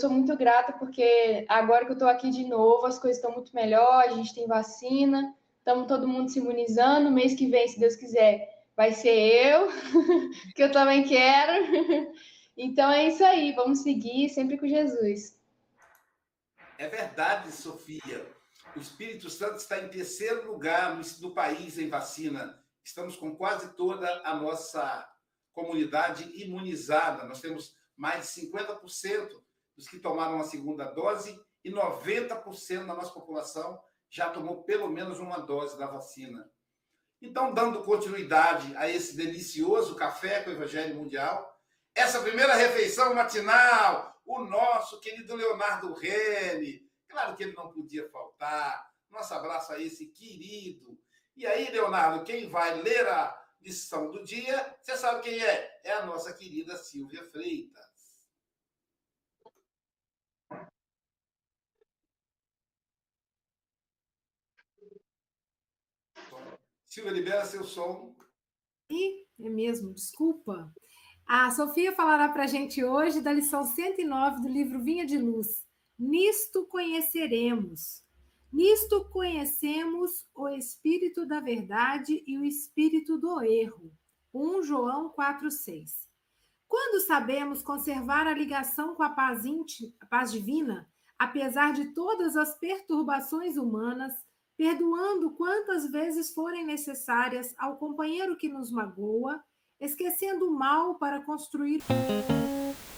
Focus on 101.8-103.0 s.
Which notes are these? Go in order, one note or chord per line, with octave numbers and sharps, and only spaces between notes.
A#2 C4
G#3
D#2 A#3 C#4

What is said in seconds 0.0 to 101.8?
sou muito grata porque agora que eu estou aqui de novo, as coisas estão muito melhor, a gente tem vacina, estamos todo mundo se imunizando. Mês que vem, se Deus quiser, vai ser eu, que eu também quero. Então é isso aí, vamos seguir sempre com Jesus. É verdade, Sofia. O Espírito Santo está em terceiro lugar no, país em vacina. Estamos com quase toda a nossa comunidade imunizada. Nós temos mais de 50% dos que tomaram a segunda dose e 90% da nossa população já tomou pelo menos uma dose da vacina. Então, dando continuidade a esse delicioso café com o Evangelho Mundial, essa primeira refeição matinal, o nosso querido Leonardo Rene, Claro que ele não podia faltar. Nosso abraço a esse querido. E aí, Leonardo, quem vai ler a, lição do dia, você sabe quem é? É a nossa querida Silvia Freitas. Silvia, libera seu som. Ih, é mesmo, desculpa. A Sofia falará para a gente hoje da lição 109 do livro Vinha de Luz. Nisto conheceremos. Nisto conhecemos o espírito da verdade e o espírito do erro. 1 João 4,6. Quando sabemos conservar a ligação com a paz, íntima, a paz divina, apesar de todas as perturbações humanas, perdoando quantas vezes forem necessárias ao companheiro que nos magoa, esquecendo o mal para construir